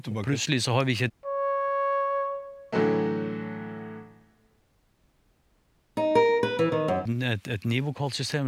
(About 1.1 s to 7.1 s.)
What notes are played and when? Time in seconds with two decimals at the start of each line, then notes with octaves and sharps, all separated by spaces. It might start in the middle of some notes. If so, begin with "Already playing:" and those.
1.26 C#5
2.72 A2 D3 E3 F#3 A3
5.97 D#4
6.15 A#4
6.43 B4
6.59 E3
6.72 D#3
6.88 F#2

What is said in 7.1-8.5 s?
et, et, et nivokalsystem